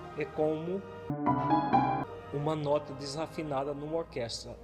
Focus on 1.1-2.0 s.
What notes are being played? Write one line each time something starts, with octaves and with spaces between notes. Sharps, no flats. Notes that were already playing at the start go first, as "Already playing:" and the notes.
Already playing: D3
C2 B5
D#4 G#5
C2 G5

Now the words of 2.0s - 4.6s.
uma nota desafinada numa orquestra.